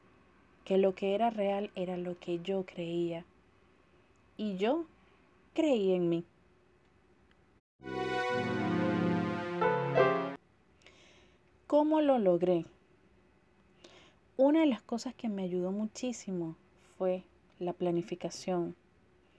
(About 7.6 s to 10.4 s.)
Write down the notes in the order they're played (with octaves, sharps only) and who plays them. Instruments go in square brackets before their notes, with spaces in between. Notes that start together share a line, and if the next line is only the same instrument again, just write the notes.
[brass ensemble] C2 [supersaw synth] F#4 B4 F#5
[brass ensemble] D#2 G#2 B2 [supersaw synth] F3
[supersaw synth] C#3 [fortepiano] A4 B4
[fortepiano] G4 C5 E5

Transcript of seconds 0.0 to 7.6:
que lo que era real era lo que yo creía. Y yo creí en mí.